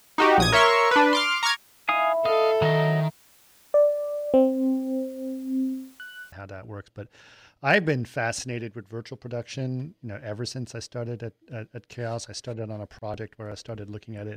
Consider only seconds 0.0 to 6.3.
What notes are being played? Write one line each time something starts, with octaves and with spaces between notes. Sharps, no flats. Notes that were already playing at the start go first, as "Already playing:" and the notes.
D#4 F#4 G4
A#1 D#6 G#6
A#4 C#5 E5 C6 C#6
D4 B4
C6 D6 F6
A#5 C#6 D6 F6 G#6
E4 F5 G#5 D#6
A4 D#5 F5
D#3 F#3 D#5
D5
C4
F#6